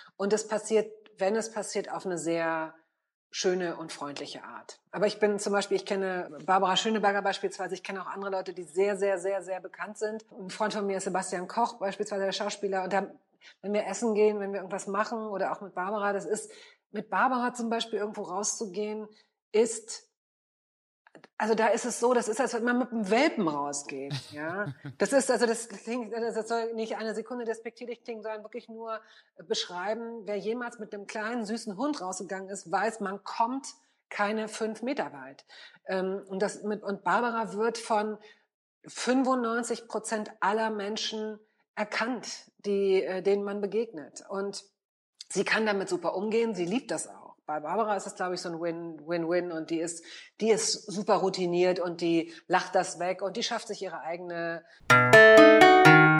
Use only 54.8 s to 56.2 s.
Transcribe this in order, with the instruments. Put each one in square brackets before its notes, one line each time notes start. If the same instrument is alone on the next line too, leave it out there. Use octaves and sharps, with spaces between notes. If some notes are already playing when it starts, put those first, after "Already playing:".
[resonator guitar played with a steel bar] B2
A3
D#4
F#4
D#3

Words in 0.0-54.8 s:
Und es passiert wenn es passiert, auf eine sehr schöne und freundliche Art. Aber ich bin zum Beispiel, ich kenne Barbara Schöneberger beispielsweise, ich kenne auch andere Leute, die sehr, sehr, sehr, sehr bekannt sind. Ein Freund von mir ist Sebastian Koch, beispielsweise der Schauspieler. Und da, wenn wir essen gehen, wenn wir irgendwas machen oder auch mit Barbara, das ist, mit Barbara zum Beispiel irgendwo rauszugehen, ist also da ist es so, das ist, als wenn man mit einem Welpen rausgeht. Ja, das ist also das klingt, das soll nicht eine Sekunde despektierlich klingen, sondern wirklich nur beschreiben, wer jemals mit einem kleinen süßen Hund rausgegangen ist, weiß, man kommt keine fünf Meter weit. Ähm, und, das mit, und Barbara wird von 95 Prozent aller Menschen erkannt, die, äh, denen man begegnet. Und sie kann damit super umgehen, sie liebt das auch. Bei Barbara ist es, glaube ich, so ein Win-Win-Win und die ist, die ist super routiniert und die lacht das weg und die schafft sich ihre eigene